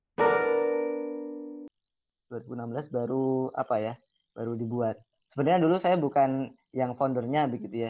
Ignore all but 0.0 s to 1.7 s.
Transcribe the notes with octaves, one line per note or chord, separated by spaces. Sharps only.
B3 D4 A#4